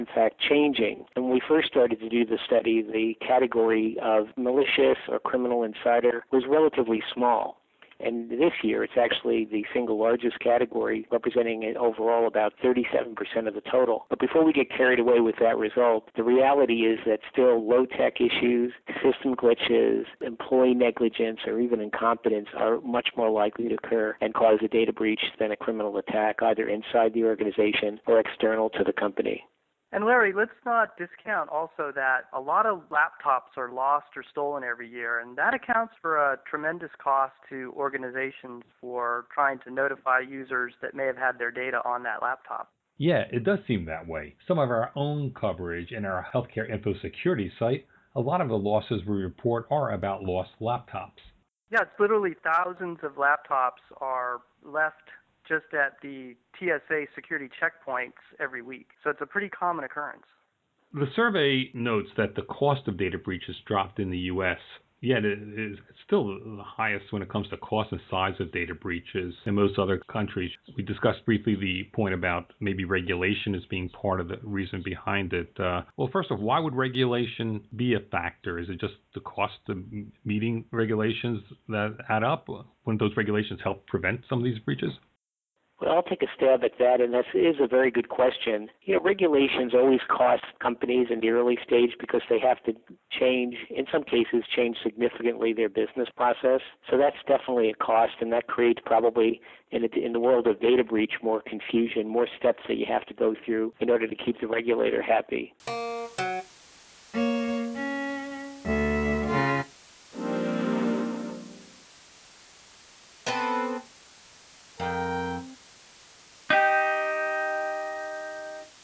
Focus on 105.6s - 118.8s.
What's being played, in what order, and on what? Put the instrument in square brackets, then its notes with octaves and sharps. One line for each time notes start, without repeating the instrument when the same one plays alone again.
[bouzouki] A#3
F#3
[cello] A#3 C#5
C#4
D2 E5
C#3 F4
[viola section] F3 G3 A#3 C4 D4 D#4
[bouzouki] B3 C4 A4 B4
[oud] F2 [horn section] A#4 G5
[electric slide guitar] D#4 G4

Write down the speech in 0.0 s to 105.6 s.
fact changing. When we first started to do the study, the category of malicious or criminal insider was relatively small. And this year, it's actually the single largest category, representing overall about 37% of the total. But before we get carried away with that result, the reality is that still low tech issues, system glitches, employee negligence, or even incompetence are much more likely to occur and cause a data breach than a criminal attack, either inside the organization or external to the company. And Larry, let's not discount also that a lot of laptops are lost or stolen every year, and that accounts for a tremendous cost to organizations for trying to notify users that may have had their data on that laptop. Yeah, it does seem that way. Some of our own coverage in our healthcare info security site, a lot of the losses we report are about lost laptops. Yeah, it's literally thousands of laptops are left just at the TSA security checkpoints every week. So it's a pretty common occurrence. The survey notes that the cost of data breaches dropped in the U.S yet it is still the highest when it comes to cost and size of data breaches in most other countries. We discussed briefly the point about maybe regulation as being part of the reason behind it. Uh, well, first off, why would regulation be a factor? Is it just the cost of meeting regulations that add up? Wouldn't those regulations help prevent some of these breaches? Well, I'll take a stab at that, and this is a very good question. You know, regulations always cost companies in the early stage because they have to change, in some cases, change significantly their business process. So that's definitely a cost, and that creates probably in in the world of data breach more confusion, more steps that you have to go through in order to keep the regulator happy.